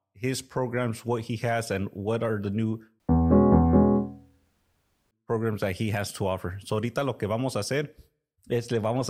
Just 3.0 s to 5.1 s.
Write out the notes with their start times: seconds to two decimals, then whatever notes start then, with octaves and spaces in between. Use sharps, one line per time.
3.09 E2
3.30 B2 G#3 C#4
3.52 E2
3.73 B2 G#3 C#4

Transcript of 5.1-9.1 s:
programs that he has to offer. So ahorita lo que vamos a hacer es le vamos